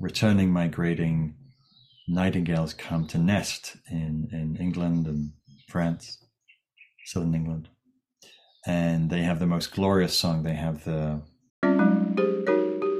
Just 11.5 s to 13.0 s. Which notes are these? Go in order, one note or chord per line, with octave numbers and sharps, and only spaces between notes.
G3 C4 C#4 F4 D5
F#3 G#3 D#4
G4 G#4 C5
D#4 F#4 A#4 C#5
G4